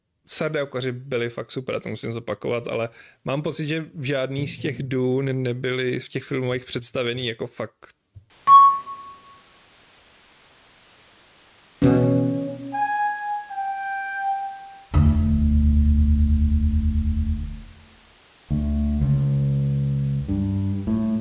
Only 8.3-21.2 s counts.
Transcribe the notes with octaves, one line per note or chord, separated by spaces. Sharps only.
C#6
B2 E3 C#4
G#5
G5
E1 D2
D2
C#2
G2
A2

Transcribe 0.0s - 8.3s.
sardaukaři byli fakt super, to musím zopakovat, ale mám pocit, že v žádný z těch dun nebyli v těch filmových představený jako fakt